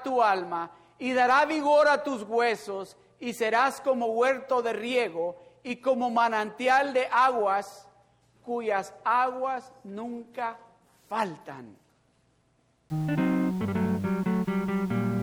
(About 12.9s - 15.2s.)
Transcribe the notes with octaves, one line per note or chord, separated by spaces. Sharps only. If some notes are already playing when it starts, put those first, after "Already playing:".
Already playing: D#3
D4
F#3 C4 D#4
G2 A3
G3
F#3 A3
F#3 G3
F#3 A3
F#3 G3
G3
A#2 G3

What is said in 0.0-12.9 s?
tu alma y dará vigor a tus huesos y serás como huerto de riego y como manantial de aguas cuyas aguas nunca faltan.